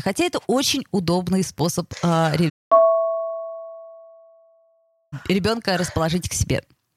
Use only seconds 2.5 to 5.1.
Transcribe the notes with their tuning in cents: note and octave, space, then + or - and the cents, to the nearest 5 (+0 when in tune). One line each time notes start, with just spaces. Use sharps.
E5 +0 C#6 +0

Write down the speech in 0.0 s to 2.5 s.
Хотя это очень удобный способ э,